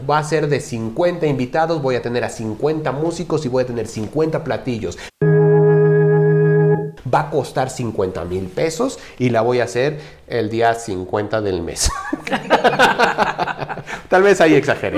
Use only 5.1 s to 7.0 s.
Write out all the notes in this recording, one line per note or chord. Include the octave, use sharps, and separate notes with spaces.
D#3 G#4